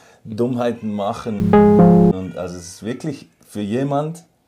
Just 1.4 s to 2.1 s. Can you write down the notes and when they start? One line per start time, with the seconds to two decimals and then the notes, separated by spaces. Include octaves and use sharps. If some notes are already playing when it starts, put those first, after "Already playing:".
Already playing: G#2 F3 G#3
1.53 G#3 G#4
1.79 F3 F4